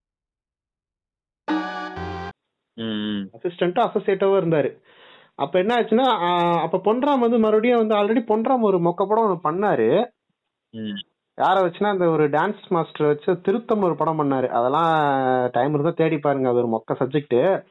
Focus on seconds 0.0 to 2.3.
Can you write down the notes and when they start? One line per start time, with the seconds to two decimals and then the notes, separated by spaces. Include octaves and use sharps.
1.48 F#3 D#4 D5 F#5 G#5 A5
1.96 F2 G4